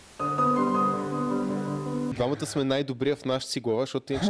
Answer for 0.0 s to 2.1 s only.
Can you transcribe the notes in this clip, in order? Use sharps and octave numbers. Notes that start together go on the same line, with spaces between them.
D3 D#6
B3 D#6
G3 C6
D3 D#6
D3
B3
G3
D3
D3
B3